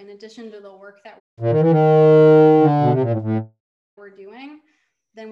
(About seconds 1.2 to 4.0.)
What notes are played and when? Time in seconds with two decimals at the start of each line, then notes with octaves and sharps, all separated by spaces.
1.40 A#2
1.50 D#3
1.61 E3
1.71 D#3
2.61 D3
2.81 B2
2.92 C3
3.01 A#2
3.10 A2
3.22 A2